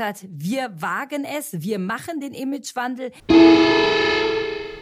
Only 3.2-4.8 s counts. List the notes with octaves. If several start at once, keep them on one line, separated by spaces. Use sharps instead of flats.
E4 G#4 A4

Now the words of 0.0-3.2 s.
hat, wir wagen es, wir machen den Imagewandel,